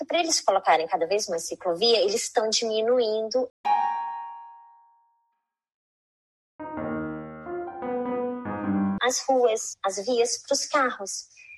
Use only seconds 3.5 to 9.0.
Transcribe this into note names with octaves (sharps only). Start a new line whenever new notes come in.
G5 G#5 A#5 C#6
D#4
D#2
F4
G5
B3
B3
G#2
G2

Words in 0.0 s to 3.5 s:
para eles colocarem cada vez mais ciclovia, eles estão diminuindo